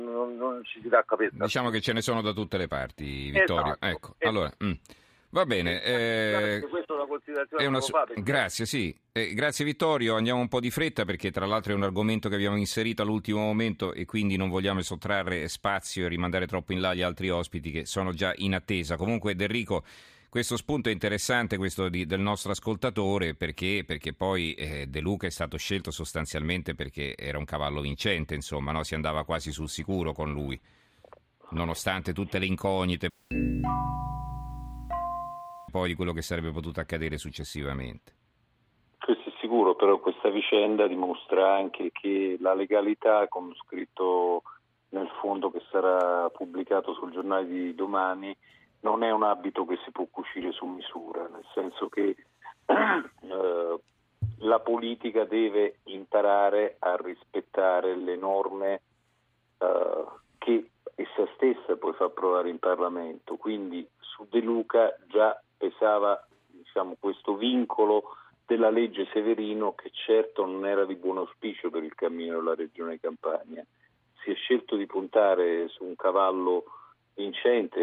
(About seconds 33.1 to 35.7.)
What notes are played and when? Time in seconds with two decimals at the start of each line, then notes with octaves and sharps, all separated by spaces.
33.31 A#1 B2 D3 E7
33.64 F#5 B5 D6
34.90 F5 C6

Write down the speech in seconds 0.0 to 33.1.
non, non, ci si dà capire. Diciamo che ce ne sono da tutte le parti, Vittorio. Esatto, ecco, esatto. allora... Mm. Va bene. Eh, una considerazione una, fate, Grazie, sì. Eh, grazie Vittorio, andiamo un po' di fretta perché tra l'altro è un argomento che abbiamo inserito all'ultimo momento e quindi non vogliamo sottrarre spazio e rimandare troppo in là gli altri ospiti che sono già in attesa. Comunque Enrico, questo spunto è interessante, questo di, del nostro ascoltatore, perché, perché poi eh, De Luca è stato scelto sostanzialmente perché era un cavallo vincente, insomma, no? si andava quasi sul sicuro con lui nonostante tutte le incognite